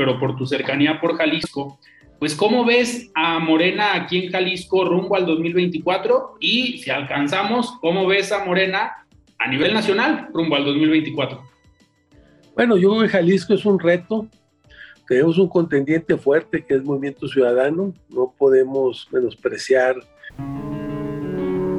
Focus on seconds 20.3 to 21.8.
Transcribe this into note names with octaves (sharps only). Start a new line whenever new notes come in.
C#3
D3 G#3
D3
D3
D3
D3 F#3
C#4
D3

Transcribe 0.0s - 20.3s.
pero por tu cercanía por Jalisco, pues ¿cómo ves a Morena aquí en Jalisco rumbo al 2024? Y si alcanzamos, ¿cómo ves a Morena a nivel nacional rumbo al 2024? Bueno, yo creo que Jalisco es un reto. Tenemos un contendiente fuerte que es Movimiento Ciudadano. No podemos menospreciar